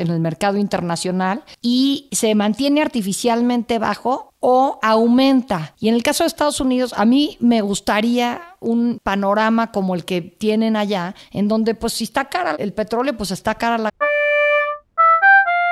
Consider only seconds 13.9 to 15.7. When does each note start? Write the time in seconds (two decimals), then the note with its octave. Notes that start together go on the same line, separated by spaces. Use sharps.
14.02 D5
14.98 E5
15.22 G5
15.47 F5